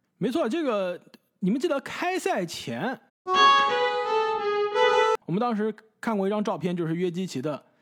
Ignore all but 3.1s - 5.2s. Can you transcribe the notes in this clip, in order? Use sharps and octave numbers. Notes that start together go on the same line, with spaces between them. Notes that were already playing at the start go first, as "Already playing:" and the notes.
F#4
G#4 C#5
B4
A4
G#4
A4 B4
G#4
A4